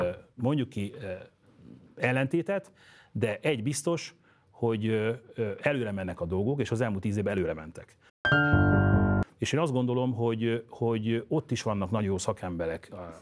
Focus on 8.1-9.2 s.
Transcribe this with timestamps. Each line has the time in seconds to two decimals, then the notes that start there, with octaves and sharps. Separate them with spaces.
8.25 G6
8.31 D3 F6
8.52 G1
8.73 G2
8.93 G1